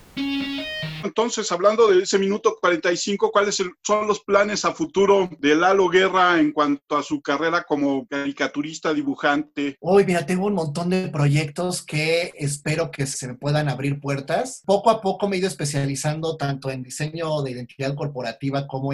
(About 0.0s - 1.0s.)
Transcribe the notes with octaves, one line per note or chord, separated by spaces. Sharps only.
C#4
C#4
D#5
D#3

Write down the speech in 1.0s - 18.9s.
Entonces, hablando de ese Minuto 45, ¿cuáles son los planes a futuro de Lalo Guerra en cuanto a su carrera como caricaturista, dibujante? Uy, mira, tengo un montón de proyectos que espero que se me puedan abrir puertas. Poco a poco me he ido especializando especializando tanto en diseño de identidad corporativa como